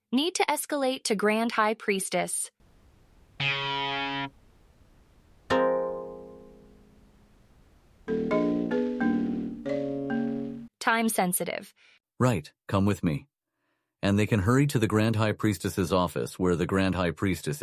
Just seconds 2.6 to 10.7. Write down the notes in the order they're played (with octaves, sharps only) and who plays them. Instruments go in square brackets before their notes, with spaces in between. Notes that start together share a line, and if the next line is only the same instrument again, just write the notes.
[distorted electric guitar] C#3
[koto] F3 G#3 C4 A#4
[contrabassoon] D#1 [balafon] A4
[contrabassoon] A#1 [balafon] D4 G#4 D#5
[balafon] B3 G#4 B4
[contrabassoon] D#1 [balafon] A#3 D4
[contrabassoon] C#3 [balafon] C#5 D5
[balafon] A#3